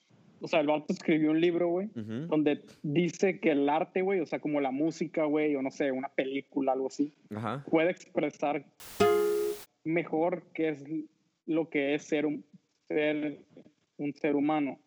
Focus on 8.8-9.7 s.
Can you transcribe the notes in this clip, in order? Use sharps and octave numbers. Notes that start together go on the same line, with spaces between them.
F4 G#4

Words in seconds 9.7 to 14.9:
mejor qué es lo que es ser un ser, un ser humano.